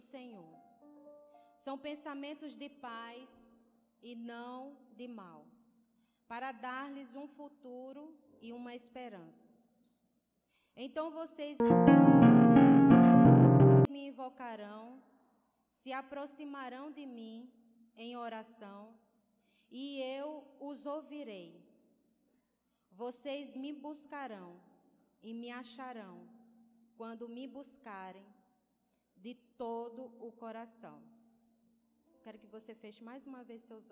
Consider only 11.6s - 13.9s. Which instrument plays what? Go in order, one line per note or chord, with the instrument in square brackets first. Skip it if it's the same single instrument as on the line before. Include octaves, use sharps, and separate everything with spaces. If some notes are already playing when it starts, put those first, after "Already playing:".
Already playing: [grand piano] A#3
F3
[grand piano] D#3 [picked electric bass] C#4
[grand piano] C3
[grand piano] C#3 [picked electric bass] A#3
[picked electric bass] C#4
[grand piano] F3 [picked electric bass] A#3
[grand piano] C#3
[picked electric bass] C3 [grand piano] D#3
[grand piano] F3
[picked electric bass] C3 [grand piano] G3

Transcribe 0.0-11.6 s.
Senhor. São pensamentos de paz e não de mal, para dar-lhes um futuro e uma esperança. Então vocês